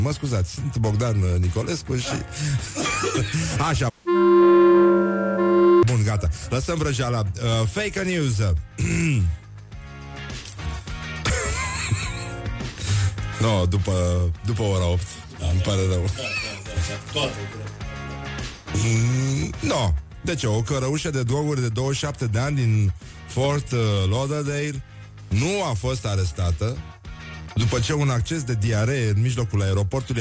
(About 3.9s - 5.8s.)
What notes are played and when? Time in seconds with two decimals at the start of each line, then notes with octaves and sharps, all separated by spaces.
4.07 G3 F4
4.39 A2
4.73 G3
5.05 A2
5.38 G3 F4